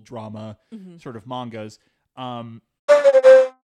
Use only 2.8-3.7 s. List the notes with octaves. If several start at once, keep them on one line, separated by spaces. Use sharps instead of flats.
D5
C#5
C5
C5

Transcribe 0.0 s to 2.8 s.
drama sort of mangas. Um,